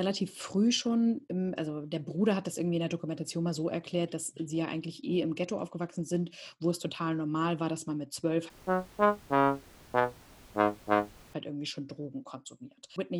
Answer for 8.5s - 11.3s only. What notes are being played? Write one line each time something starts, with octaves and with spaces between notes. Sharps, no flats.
F#3
G#3
C#3
B2
G#2
G#2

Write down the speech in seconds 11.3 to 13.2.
halt irgendwie schon Drogen konsumiert. Whitney